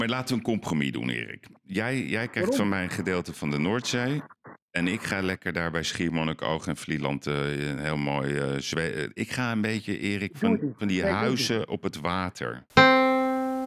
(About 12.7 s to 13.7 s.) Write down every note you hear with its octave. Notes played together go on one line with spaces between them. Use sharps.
C4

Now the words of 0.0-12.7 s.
maar laten we een compromis doen, Erik. Jij, jij krijgt Waarom? van mij een gedeelte van de Noordzee. En ik ga lekker daar bij Schiermonnikoog en Vlieland eh, een heel mooi... zwe- eh, ik ga een beetje, Erik, van, van die Nee, huizen op het water.